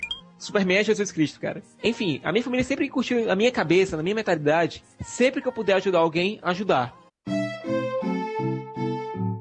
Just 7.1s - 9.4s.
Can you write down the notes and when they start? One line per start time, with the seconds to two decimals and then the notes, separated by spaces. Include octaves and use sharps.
7.27 B2 G3 D4 E5
7.64 B2 A3 C4 E4 C5
8.01 F#3 A3 C4 F#4 A4
8.39 C3 G3 C4 E4
8.76 C3 G3 B3 E4 A4
9.14 A2 F#3 C4 F#4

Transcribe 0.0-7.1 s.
Superman é Jesus Cristo, cara. Enfim, a minha família sempre curtiu na minha cabeça, na minha mentalidade, sempre que eu puder ajudar alguém, ajudar.